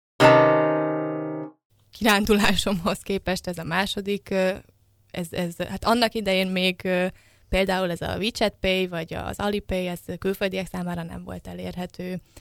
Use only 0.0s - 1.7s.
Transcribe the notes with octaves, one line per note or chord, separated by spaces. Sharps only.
C3 D#3 C#4 B4 A5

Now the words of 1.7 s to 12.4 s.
kirándulásomhoz képest ez a második, ez, ez, hát annak idején még például ez a WeChat Pay, vagy az Alipay, ez külföldiek számára nem volt elérhető.